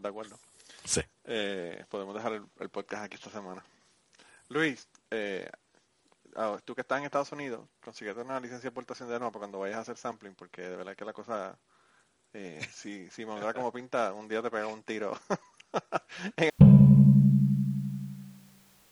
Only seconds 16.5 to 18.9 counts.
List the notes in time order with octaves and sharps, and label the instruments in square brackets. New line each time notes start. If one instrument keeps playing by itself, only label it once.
[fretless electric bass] C#3 G3 G#3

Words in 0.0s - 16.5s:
de acuerdo. sí. eh, podemos dejar el, el podcast aquí esta semana. Luis, eh, tú que estás en Estados Unidos, consíguete una licencia de exportación de nuevo para cuando vayas a hacer sampling, porque de verdad que la cosa, eh, si, si me da como pinta, un día te pega un tiro en